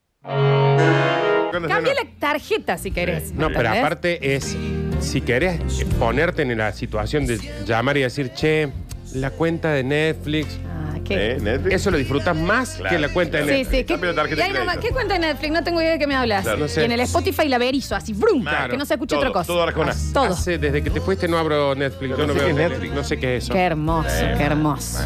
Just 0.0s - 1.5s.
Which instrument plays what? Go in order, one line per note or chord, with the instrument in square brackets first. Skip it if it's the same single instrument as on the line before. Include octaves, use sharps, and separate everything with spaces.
[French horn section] F#2 A#3 [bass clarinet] C#3
[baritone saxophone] E3 [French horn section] C#4 D#4 F4
[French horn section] G#3 G#4 A#4